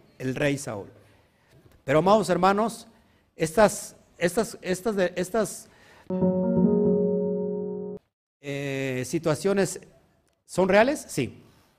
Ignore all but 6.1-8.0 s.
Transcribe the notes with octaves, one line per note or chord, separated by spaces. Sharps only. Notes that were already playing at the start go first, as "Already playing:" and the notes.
Already playing: F#3
F#3
A#3
F#3
G#3
F#3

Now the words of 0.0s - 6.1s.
el rey Saúl. Pero amados hermanos, estas, estas, estas, estas